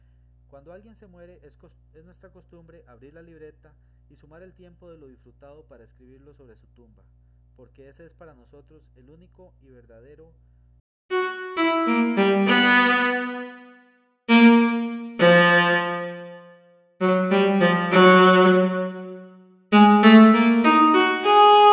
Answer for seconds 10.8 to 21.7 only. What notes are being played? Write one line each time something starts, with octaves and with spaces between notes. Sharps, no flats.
F#4
E4
A#3
G3
B3
A#3
F3
F#3
G3
F3
F#3
G#3
A3
A#3
D#4
F#4
G#4